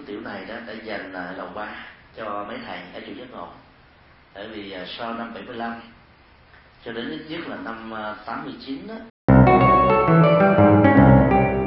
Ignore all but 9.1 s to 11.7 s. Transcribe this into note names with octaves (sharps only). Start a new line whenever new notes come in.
C2
F#4
C#5
A4
E3
D5
G3
G#2
C#4
C2
G4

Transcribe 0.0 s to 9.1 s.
tiểu này đó đã dành à, lầu ba cho mấy thầy ở chùa giấc ngộ. Bởi vì à, sau năm 75 cho đến ít nhất là năm à, 89 đó,